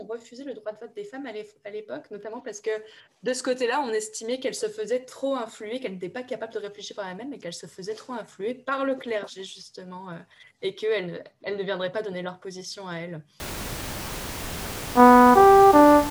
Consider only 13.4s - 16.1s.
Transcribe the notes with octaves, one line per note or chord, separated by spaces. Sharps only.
B3
G4
D4